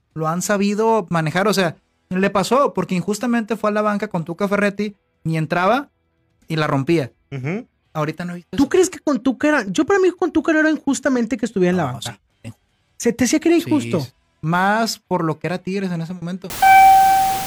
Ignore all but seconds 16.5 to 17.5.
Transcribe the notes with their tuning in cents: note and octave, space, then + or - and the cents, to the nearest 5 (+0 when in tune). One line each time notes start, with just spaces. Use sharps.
G5 -25